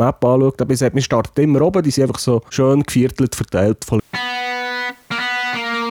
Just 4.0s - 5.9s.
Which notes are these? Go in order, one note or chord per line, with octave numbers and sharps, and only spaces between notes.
B3
A#3
B3
A#3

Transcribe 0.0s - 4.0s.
Map anschaut, aber man startet immer oben, die sind einfach so schön geviertelt verteilt von